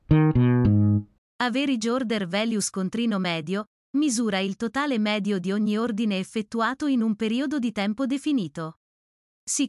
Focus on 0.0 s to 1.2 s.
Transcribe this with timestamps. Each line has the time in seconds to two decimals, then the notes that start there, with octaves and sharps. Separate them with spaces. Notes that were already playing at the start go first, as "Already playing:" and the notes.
0.11 D#3
0.35 B2
0.65 G#2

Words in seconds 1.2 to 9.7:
Average Order Value scontrino medio, misura il totale medio di ogni ordine effettuato in un periodo di tempo definito. Si